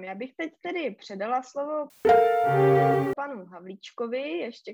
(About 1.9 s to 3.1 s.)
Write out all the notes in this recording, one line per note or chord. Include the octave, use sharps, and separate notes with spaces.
A4 A#4 F5
C#3 C#4 G4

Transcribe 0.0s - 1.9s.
Já bych teď tedy předala slovo